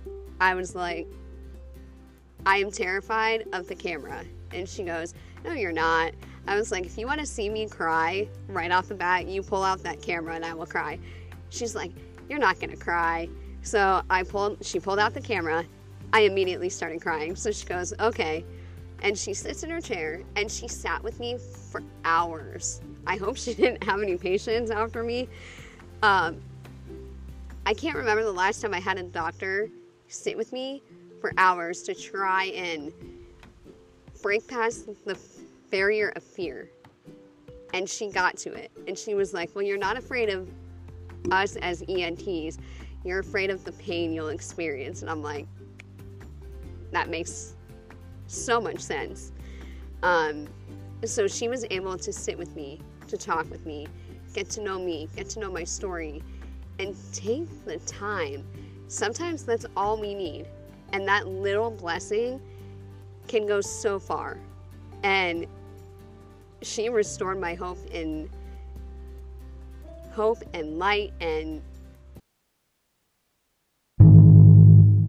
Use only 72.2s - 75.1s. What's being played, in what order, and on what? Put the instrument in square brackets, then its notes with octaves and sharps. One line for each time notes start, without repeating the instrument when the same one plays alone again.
[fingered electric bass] G#2 D#3 E3